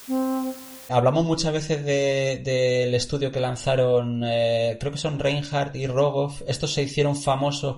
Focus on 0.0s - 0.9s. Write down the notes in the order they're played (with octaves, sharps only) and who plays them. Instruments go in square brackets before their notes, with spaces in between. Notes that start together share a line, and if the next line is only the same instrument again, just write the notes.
[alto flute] C4